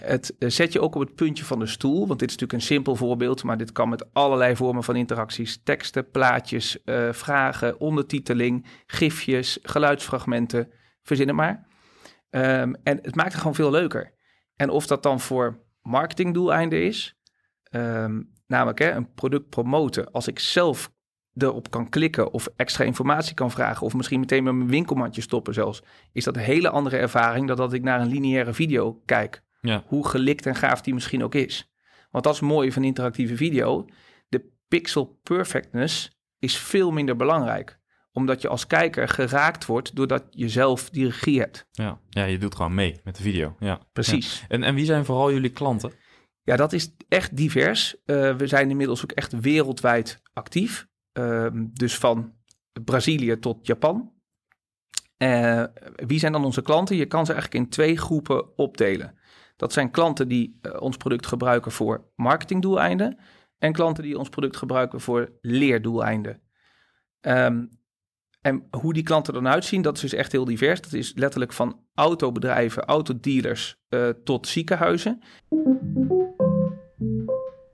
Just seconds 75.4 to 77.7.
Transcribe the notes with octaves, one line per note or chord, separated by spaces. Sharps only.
D#4
C4
G2 D#3 G3
C4
F#4
F#2 E3 G3 C5
C2 B2 A3
C5